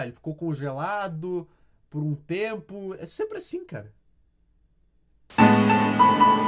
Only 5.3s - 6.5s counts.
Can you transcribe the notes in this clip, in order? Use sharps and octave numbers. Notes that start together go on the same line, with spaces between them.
A2 G#3 B3 A5
A5
B5
B5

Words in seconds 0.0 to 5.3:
ele ficou congelado por um tempo. É sempre assim, cara.